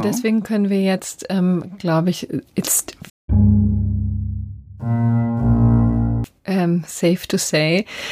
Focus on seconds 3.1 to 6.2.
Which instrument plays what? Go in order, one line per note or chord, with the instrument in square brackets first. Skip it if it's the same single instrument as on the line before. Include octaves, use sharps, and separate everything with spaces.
[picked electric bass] C#2 G2 G#3
[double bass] A#2
A#1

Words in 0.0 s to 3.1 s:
deswegen können wir jetzt, ähm, glaube ich, it's